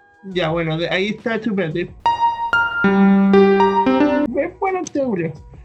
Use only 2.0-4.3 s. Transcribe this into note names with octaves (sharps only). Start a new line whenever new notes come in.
A#5
F6
G3
G4
A#5
C4
D4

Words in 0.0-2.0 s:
Ya, bueno, de- ahí está chupete.